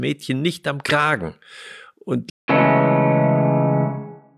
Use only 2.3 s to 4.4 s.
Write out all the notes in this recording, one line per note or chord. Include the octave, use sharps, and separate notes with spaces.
C#3 E3 G#3 A3 C#4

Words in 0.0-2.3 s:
Mädchen nicht am Kragen und